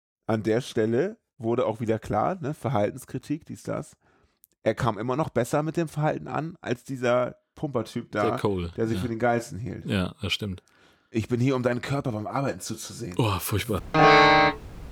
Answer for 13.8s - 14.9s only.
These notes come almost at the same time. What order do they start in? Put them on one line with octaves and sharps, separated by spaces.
D#3 D3 A3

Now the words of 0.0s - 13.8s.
an der Stelle wurde auch wieder klar, ne, Verhaltenskritik, dies, das. Er kam immer noch besser mit dem Verhalten an, als dieser Pumpertyp da, Der Cole. der sich ja. für den Geilsten hielt. ja, das stimmt. Ich bin hier, um deinen Körper beim Arbeiten zuzusehen. Oh, furchtbar.